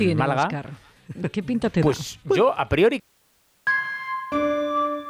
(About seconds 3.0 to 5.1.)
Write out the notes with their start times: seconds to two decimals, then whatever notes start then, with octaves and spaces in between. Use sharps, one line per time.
3.67 C6 G#6
4.32 D4 D6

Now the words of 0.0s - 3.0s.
tiene, Málaga. Oscar? ¿Qué pinta te da? Pues yo a priori